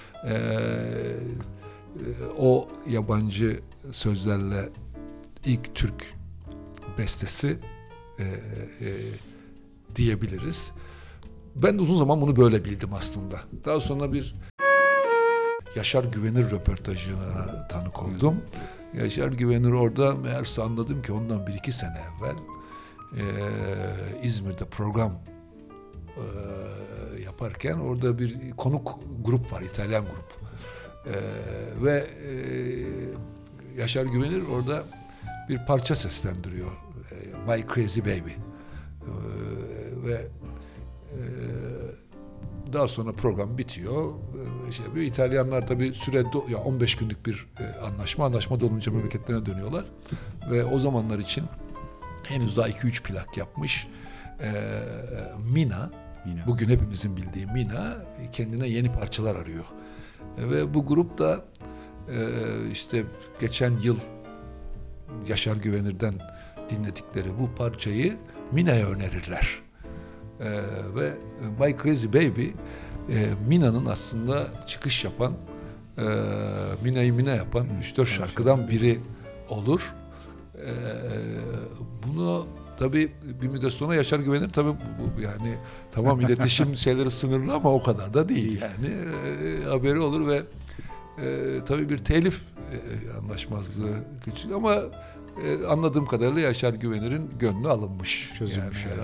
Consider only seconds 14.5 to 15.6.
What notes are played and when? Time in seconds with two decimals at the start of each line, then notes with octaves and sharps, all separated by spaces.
14.61 C#5
15.07 A#4